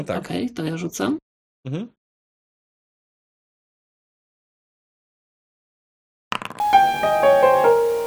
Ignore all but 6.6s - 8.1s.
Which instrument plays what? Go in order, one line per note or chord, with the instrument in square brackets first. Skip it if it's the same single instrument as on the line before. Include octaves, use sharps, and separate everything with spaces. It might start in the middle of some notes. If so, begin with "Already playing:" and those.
Already playing: [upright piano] G#5
G5
D#5
C#5
C5
A#4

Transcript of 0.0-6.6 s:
tak. okej, to ja rzucam. Mhm.